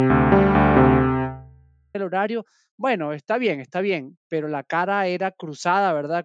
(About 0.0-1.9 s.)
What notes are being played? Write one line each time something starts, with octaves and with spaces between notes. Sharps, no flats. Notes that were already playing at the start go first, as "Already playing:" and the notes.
Already playing: C3
D2
G3
D2
C3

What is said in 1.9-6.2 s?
del horario, bueno, está bien, está bien, pero la cara era cruzada, ¿verdad?